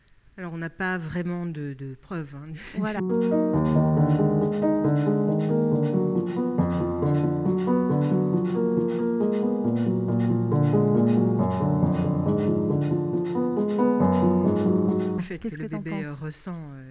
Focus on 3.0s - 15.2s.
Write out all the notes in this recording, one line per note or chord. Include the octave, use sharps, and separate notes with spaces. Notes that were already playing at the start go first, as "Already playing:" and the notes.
Already playing: F#3
A#3
D#4
D#2
D#3
D3
G#3
G#3
D#4
D3
G#3
D#3
A#3
D3
F#3
F3
B3
F2
F3
D3
F3
F#3
B3
D3
F#3
F3
A#3
F3
A#3
G#3
B3
A#2
F#3
A#2
F3
D3
G#3
A#2
F#3
F#2
D3
F2
D3
G#2
F3
D3
F3
F3
B3
G#3
B3
F#2
F3
G#2
F#3
F#3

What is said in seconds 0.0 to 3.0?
Alors, on n'a pas vraiment de, preuves hein, voilà.